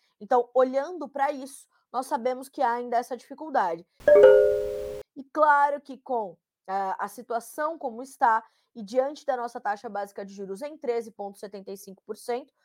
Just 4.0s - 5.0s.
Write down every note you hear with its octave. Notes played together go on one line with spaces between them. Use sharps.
D5
G#4
C5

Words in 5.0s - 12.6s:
E claro que com a situação como está e diante da nossa taxa básica de juros em 13,75%,